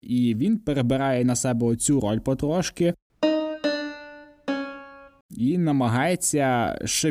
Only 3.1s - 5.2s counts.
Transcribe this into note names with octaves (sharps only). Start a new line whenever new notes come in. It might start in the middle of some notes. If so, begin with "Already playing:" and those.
D#4
D4
C#4